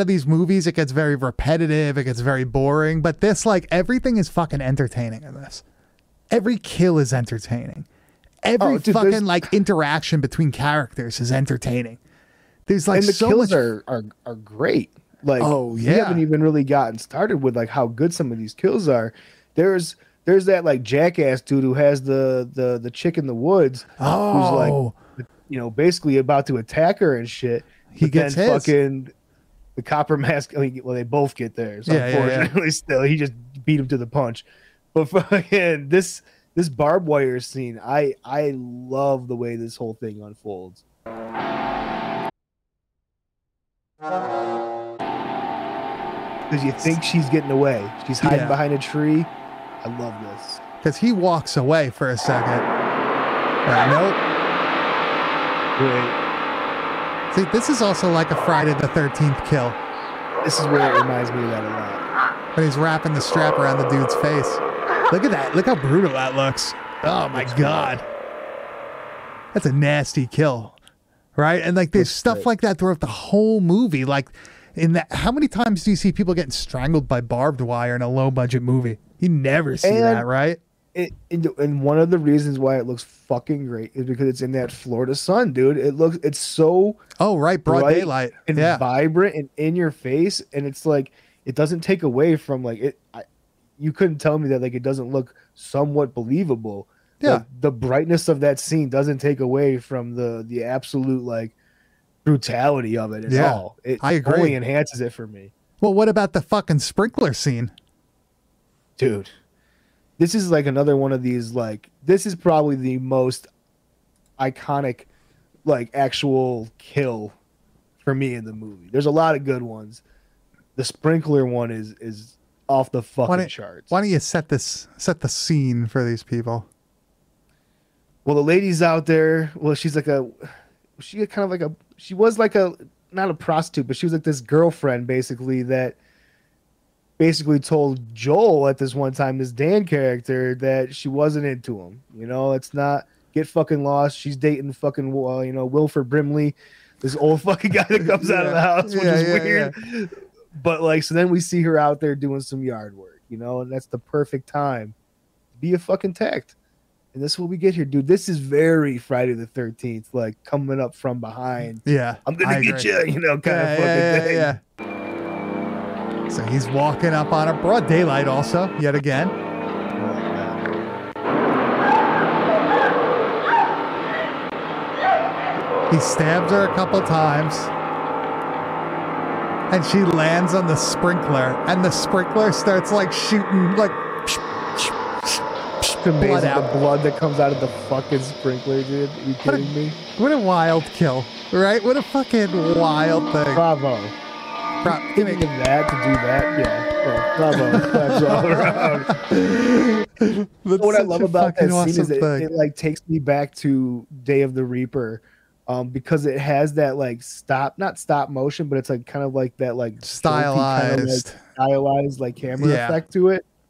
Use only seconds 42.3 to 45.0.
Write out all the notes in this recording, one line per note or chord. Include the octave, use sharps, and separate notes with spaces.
D#3
F#3
B2
A#2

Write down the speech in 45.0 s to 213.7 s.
Because you think she's getting away, she's hiding Yeah. behind a tree. I love this. because he walks away for a second. Nope. Great. See, this is also like a Friday the Thirteenth kill This is where it reminds me of that a lot. when he's wrapping the strap around the dude's face. Look at that! Look how brutal that looks. Oh my god, that's a nasty kill. right? And like there's That's stuff great. like that throughout the whole movie. Like in that, how many times do you see people getting strangled by barbed wire in a low budget movie? You never see And- that, right? it, and, and one of the reasons why it looks fucking great is because it's in that Florida sun, dude. It looks it's so Oh, right, broad bright daylight. and yeah, vibrant and in your face, and it's like it doesn't take away from like it. I, you couldn't tell me that like it doesn't look somewhat believable. Yeah. Like, the brightness of that scene doesn't take away from the the absolute like brutality of it at Yeah, all. It I agree. only enhances it for me. Well, what about the fucking sprinkler scene? dude this is like another one of these like this is probably the most iconic like actual kill for me in the movie. There's a lot of good ones. The sprinkler one is is off the Why fucking don't, charts. why don't you set this set the scene for these people? well the lady's out there. Well she's like a she kind of like a she was like a not a prostitute but she was like this girlfriend basically that basically told Joel at this one time, this Dan character, that she wasn't into him. You know, it's not get fucking lost. She's dating fucking uh, you know Wilford Brimley, this old fucking guy that comes out of the house, which Yeah, is yeah, weird. But like, so then we see her out there doing some yard work, you know, and that's the perfect time to be a fucking tact. And this is what we get here, dude. This is very Friday the Thirteenth, like coming up from behind. Yeah, I'm gonna I get agree. you, you know, kind yeah, of fucking yeah, thing. So he's walking up on a broad daylight, also yet again. He stabs her a couple times. And she lands on the sprinkler, and the sprinkler starts like shooting like It's amazing blood the out. blood that comes out of the fucking sprinkler, dude. Are you What a- kidding me? What a wild kill, right? What a fucking wild thing. Bravo. Bro, give Thinking me- of that to do that, yeah. yeah bravo. That's all around. What I love about that fucking scene is awesome it, it like takes me back to Day of the Reaper. Um, because it has that like stop, not stop motion, but it's like kind of like that like jolty kind of, like, stylized. stylized like camera Yeah. effect to it.